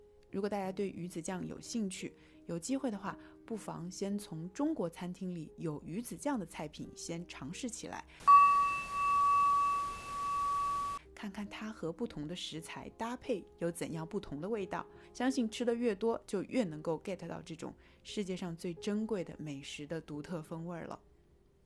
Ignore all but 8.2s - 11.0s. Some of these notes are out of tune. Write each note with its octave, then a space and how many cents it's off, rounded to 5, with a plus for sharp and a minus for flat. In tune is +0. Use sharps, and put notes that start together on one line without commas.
C#6 +45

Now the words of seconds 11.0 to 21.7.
看看它和不同的食材搭配有怎样不同的味道。相信吃的越多，就越能够 get 到这种世界上最珍贵的美食的独特风味了。